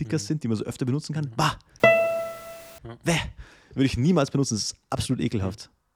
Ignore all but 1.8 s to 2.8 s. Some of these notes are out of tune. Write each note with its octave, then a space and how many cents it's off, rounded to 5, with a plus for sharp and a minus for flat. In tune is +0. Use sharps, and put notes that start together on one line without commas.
E5 +15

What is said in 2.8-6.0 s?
Wäh! Würde ich niemals benutzen. Das ist absolut ekelhaft.